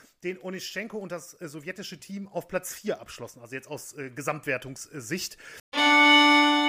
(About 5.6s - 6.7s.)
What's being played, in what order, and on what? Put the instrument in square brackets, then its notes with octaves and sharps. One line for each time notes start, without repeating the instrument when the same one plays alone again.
[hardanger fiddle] D4 F#5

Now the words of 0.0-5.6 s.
den Onischenko und das äh, sowjetische Team auf Platz 4 abschlossen, also jetzt aus äh, Gesamtwertungssicht.